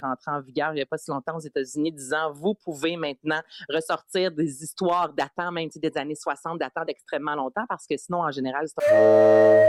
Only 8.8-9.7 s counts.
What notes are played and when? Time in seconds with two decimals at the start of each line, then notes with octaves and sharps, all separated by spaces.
8.81 D5
8.89 A2 D#5